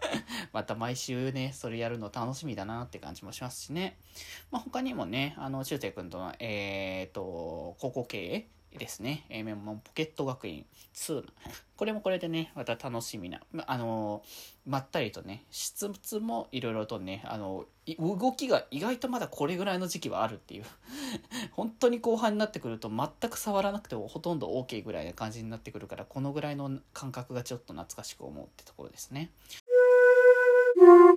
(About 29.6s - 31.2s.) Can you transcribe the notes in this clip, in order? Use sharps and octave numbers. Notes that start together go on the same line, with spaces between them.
B4
F4 F#4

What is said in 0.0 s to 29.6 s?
また毎週ね、それやるの楽しみだなって感じもしますしね。まあ、他にもね、あの、中世君との、えーと、高校経営ですね。えー、もうポケット学院2。これもこれでね、また楽しみな。まあのまったりとね、質もいろいろとね、あの、ー動きが意外とまだこれぐらいの時期はあるっていう。本当に後半になってくると全く触らなくてもほとんど OK ぐらいな感じになってくるから、このぐらいの感覚がちょっと懐かしく思うってところですね。